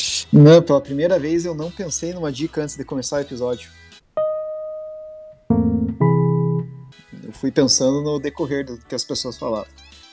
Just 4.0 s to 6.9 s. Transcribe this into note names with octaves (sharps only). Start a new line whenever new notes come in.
D#5
E2 G#2 A3 A#3 C4
C3 E3 G#4 B5